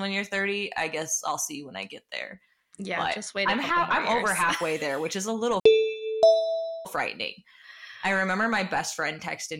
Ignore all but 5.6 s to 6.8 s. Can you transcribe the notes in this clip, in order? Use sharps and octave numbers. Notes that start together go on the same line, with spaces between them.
A4
E5